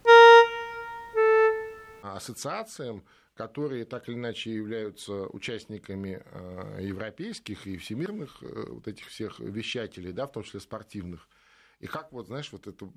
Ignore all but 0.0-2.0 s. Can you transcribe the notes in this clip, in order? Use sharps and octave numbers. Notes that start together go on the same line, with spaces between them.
A#4
A4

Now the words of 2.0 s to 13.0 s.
ассоциациям, которые так или иначе являются участниками э, европейских и всемирных э, вот этих всех вещателей, да, в том числе спортивных. И как вот, знаешь, вот это